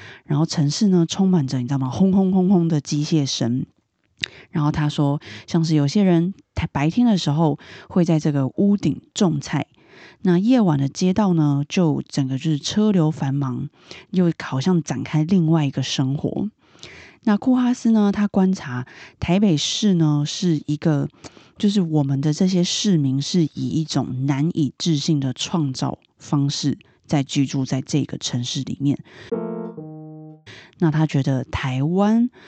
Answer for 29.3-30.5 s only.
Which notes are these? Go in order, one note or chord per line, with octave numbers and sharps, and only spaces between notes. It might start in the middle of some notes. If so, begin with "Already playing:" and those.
F3 A3 A#3
D#3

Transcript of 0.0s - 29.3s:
然后城市呢充满着你知道吗？轰轰轰轰的机械声。然后他说，像是有些人他白天的时候会在这个屋顶种菜，那夜晚的街道呢就整个就是车流繁忙，又好像展开另外一个生活。那库哈斯呢？他观察台北市呢，是一个，就是我们的这些市民是以一种难以置信的创造方式在居住在这个城市里面。